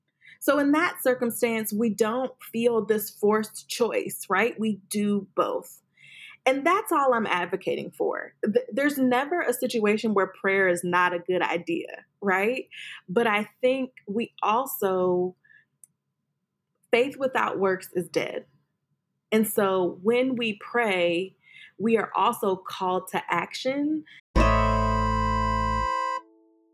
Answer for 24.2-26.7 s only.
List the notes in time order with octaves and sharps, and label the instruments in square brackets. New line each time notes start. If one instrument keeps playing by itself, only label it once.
[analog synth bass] A1 [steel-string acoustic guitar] A2 [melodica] C5 B5 [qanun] C#5 D#5 E5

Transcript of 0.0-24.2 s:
So in that circumstance, we don't feel this forced choice, right? We do both. And that's all I'm advocating for. There's never a situation where prayer is not a good idea, right? But I think we also, faith without works is dead. And so when we pray, we are also called to action